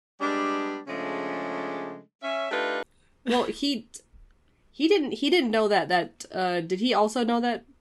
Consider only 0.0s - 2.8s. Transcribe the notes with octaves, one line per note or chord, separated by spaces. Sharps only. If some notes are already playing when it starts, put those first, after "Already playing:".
G3 G#3 B3 D4
C#3 F3 G#3 A3 C#4 D4
C#4 E5
A3 D4 D#4 F4 G4 B4